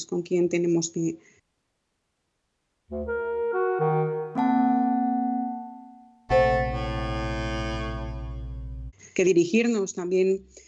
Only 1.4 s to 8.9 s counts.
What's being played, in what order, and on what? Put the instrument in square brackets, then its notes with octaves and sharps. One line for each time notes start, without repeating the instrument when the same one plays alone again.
[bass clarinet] D2
A#4
F#4
D#3
[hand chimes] A#3 C4 F#5 A5
[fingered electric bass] A#1 C3 [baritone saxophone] A3 [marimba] C5 F#5
[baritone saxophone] A2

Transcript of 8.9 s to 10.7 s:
que dirigirnos. También